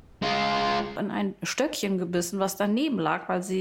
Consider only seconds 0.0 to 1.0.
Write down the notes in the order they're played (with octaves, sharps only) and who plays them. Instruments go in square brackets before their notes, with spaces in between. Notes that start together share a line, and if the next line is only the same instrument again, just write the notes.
[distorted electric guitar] G#3 F4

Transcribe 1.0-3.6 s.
in ein Stöckchen gebissen, was daneben lag, weil sie